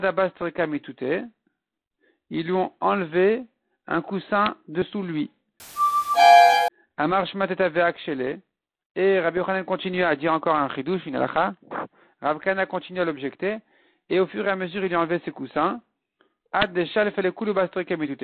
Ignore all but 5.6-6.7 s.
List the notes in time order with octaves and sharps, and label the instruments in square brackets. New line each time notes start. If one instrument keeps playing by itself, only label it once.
[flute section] D6
[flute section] B4 F5 [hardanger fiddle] G5 G#5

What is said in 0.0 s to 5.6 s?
bastreka mitute. Ils lui ont enlevé un coussin dessous lui.